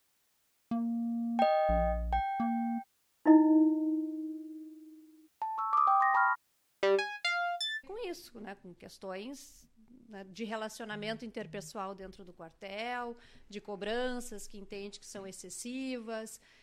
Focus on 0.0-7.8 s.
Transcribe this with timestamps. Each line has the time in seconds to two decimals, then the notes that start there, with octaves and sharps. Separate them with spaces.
0.71 A#3
1.39 D#5 G5
1.69 A#1
2.13 G5
2.40 A#3
3.26 D#4 E4 D#5
5.42 A5
5.58 C#6 E6
5.73 D6 D#6
5.87 G5
6.00 C6 A#6
6.14 A5 B5 C#6 D#6 F6
6.83 G3
6.99 G#5
7.25 F5
7.61 A6